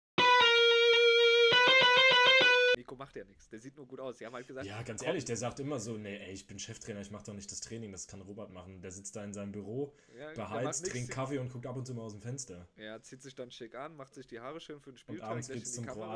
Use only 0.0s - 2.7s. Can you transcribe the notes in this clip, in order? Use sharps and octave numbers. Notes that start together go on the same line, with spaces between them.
B4
A#4
B4
C5
B4
C5
B4
C5
B4